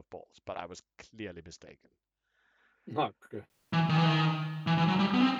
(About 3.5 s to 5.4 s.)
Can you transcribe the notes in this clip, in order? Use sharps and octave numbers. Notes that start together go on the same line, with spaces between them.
E3
D#3
E3
D#3
E3
E3
F#3
G3
B3
C4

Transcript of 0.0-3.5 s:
of balls, but I was clearly mistaken. Not good.